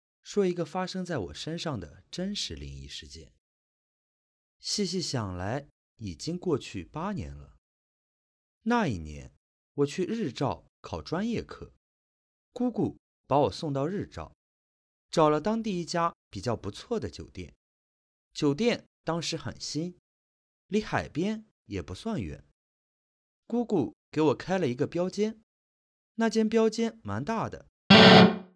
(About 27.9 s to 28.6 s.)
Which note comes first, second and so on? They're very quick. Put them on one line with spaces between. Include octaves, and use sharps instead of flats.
G3 A3 F#3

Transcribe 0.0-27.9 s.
说一个发生在我身上的真实灵异事件。细细想来，已经过去八年了。那一年，我去日照考专业课，姑姑把我送到日照。找了当地一家比较不错的酒店，酒店当时很新，离海边也不算远。姑姑给我开了一个标间，那间标间蛮大的，